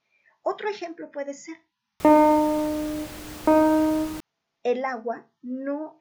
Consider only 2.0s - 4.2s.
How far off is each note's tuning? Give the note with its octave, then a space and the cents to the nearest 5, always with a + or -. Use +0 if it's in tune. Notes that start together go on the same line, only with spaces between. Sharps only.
D#4 -40
D#4 +0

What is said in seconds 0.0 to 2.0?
Otro ejemplo puede ser,